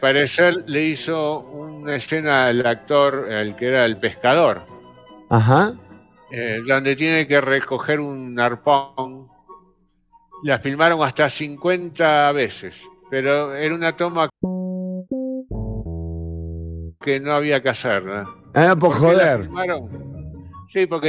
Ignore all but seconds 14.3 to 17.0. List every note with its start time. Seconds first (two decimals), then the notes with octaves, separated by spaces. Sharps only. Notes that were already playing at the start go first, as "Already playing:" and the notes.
14.43 F#3
15.11 C4
15.51 G1 A2
15.85 E2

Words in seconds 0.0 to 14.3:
parecer le hizo una escena al actor, el que era el pescador, Ajá. eh, donde tiene que recoger un arpón. La filmaron hasta 50 veces, pero era una toma